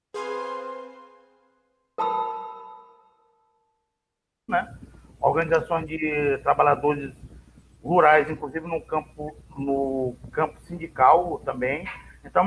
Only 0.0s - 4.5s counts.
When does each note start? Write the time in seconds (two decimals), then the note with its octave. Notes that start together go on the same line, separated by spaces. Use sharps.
0.14 C4 G#4 B4 C5 F5 G#5 C6
1.98 A#4 A5 B5 E6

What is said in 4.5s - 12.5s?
né? organizações de trabalhadores rurais, inclusive no campo, no campo sindical também. Então,